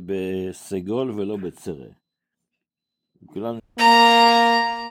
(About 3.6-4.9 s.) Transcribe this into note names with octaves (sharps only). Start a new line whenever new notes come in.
A#3 A#5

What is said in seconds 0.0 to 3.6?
בסגול ולא בצרה. כולנו